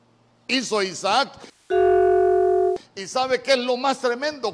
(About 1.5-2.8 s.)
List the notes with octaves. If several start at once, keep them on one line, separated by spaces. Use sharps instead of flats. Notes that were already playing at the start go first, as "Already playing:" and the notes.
F#4 G#4 F5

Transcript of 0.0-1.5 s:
hizo Isaac.